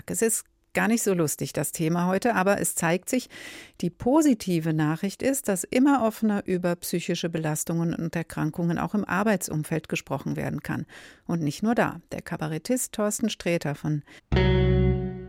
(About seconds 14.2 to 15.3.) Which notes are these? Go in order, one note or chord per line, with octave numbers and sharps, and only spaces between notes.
C2 F#3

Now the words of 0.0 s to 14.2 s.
Es ist gar nicht so lustig, das Thema heute, aber es zeigt sich, die positive Nachricht ist, dass immer offener über psychische Belastungen und Erkrankungen auch im Arbeitsumfeld gesprochen werden kann. Und nicht nur da. Der Kabarettist Thorsten Sträter, von